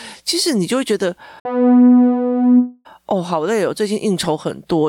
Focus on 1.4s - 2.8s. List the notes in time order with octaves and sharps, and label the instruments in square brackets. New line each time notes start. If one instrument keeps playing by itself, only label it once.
[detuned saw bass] B3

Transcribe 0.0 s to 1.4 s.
其实你就会觉得。